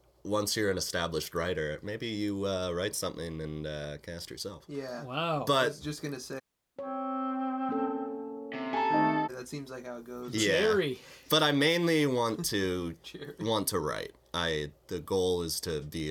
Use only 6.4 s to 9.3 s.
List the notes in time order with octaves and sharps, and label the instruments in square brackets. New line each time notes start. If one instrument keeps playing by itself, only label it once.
[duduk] C4 [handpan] C#5
[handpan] A#3 C#4 A4
[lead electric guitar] C3
[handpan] G4 [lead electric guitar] A4 [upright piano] G#5 A#5
[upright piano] D#3 C4 D#4 [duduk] A3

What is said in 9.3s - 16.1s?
that seems like how it goes. Yeah. Jerry. but I mainly want to want to write. I the goal is to be